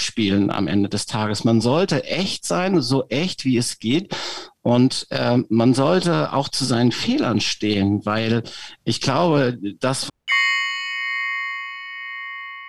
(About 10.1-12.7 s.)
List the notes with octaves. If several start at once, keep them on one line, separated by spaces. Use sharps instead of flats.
C#6 A#6 C7 C#7 F#7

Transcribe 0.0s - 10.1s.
spielen am Ende des Tages. Man sollte echt sein, so echt wie es geht. Und äh, man sollte auch zu seinen Fehlern stehen, weil ich glaube, das,